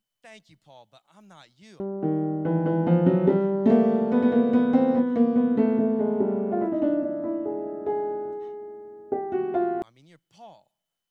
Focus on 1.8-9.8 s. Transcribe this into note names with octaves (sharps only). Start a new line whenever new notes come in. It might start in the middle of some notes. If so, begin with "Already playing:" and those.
Already playing: G3
D#3
E3
E3
F3
F#3
G3
A3
A#3
B3
B3
A#3
B3
C4
B3
A#3
B3
A3
A3
G#3
G3
F4
E4
D#4
D4
D4
E4
G#4
G#4
G4
F#4
F4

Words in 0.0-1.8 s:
Thank you, Paul, but I'm not you.